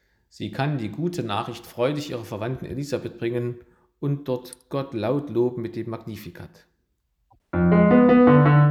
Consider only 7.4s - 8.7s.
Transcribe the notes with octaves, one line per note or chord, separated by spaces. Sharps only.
F2
G#3
B3
B3
D3
D3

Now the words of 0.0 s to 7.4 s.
Sie kann die gute Nachricht freudig ihrer Verwandten Elisabeth bringen und dort Gott laut loben mit dem Magnificat.